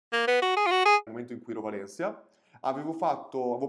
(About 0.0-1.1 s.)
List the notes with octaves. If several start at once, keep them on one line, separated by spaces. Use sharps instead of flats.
A#3
B3
F#4
G#4
F4
F#4
G#4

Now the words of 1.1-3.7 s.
momento in cui ero a Valencia, avevo, fatto, avevo